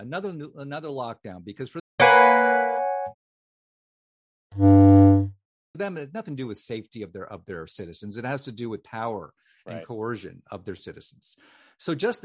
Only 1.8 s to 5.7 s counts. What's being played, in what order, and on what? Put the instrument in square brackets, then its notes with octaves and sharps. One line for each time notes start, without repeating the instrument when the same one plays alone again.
[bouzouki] A#3 B4 [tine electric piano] C#5 F#5 G#5
[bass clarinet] G2